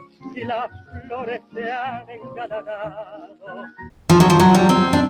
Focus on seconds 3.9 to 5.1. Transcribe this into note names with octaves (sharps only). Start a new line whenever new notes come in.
F3
F#3
F3
F#3
G3
C4
D4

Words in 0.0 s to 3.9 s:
y las flores te han engalanado